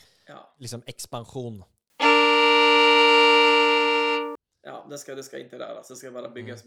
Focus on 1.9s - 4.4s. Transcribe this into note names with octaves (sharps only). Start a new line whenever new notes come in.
D4 A#4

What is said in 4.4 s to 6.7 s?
ja det, ska, det ska inte röras, det ska bara byggas, Mm.